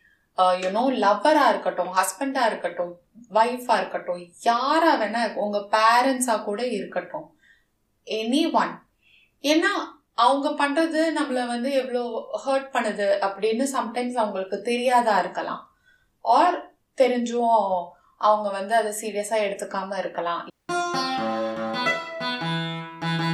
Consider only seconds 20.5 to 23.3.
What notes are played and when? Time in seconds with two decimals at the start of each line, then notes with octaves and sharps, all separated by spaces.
20.69 F4
20.94 C4
21.18 A2
21.56 A2
21.74 B3
21.86 E5
22.20 B3
22.41 E3
23.02 E3
23.19 E3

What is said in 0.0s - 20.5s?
யூனோ லவ்வரா இருக்கட்டும். ஹஸ்பண்டா இருக்கட்டும். ஒய்ஃபா இருக்கட்டும். யாரா வேணா உங்க பேரண்ட்ஸா கூட இருக்கட்டும். எனி ஒன் ஏன்னா அவங்க பண்றது நம்மளை வந்து எவ்வளோ ஹர்ட் பண்ணுது அப்படின்னு சம்டைம்ஸ் அவங்களுக்கு தெரியாதா இருக்கலாம். ஆர் தெரிஞ்சும் அவங்க வந்து அதை சீரியஸாக எடுத்துக்காம இருக்கலாம்.